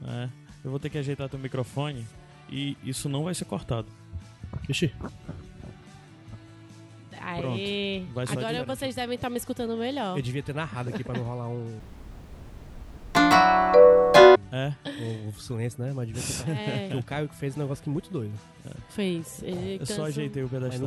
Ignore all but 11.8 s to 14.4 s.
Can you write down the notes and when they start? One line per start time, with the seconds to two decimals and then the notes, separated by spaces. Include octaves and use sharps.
13.15 F3 D4
13.31 F#3 E4 F#4
13.74 B4 D5
14.14 B3 F4 F#4 D5 G#5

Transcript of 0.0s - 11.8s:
É. Eu vou ter que ajeitar teu microfone e isso não vai ser cortado. Ixi. Aê. Vai Agora vocês devem estar me escutando melhor. Eu devia ter narrado aqui pra não rolar um,